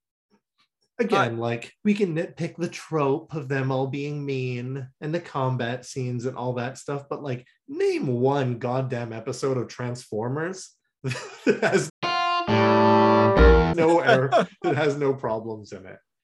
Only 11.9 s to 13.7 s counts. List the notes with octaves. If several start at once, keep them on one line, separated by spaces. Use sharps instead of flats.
F4 F#5
A2 G3
A#1 E2 F4 F#4 A#4